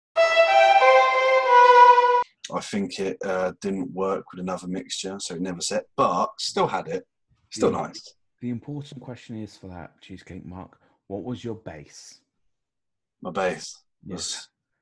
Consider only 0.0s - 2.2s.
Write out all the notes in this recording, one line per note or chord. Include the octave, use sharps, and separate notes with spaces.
E5
G5
C5
C5
B4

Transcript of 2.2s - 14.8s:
I think it uh, didn't work with another mixture, so it never set. But still had it. Still Yeah. nice. the important question is for that cheesecake, Mark. What was your base? My base Yes.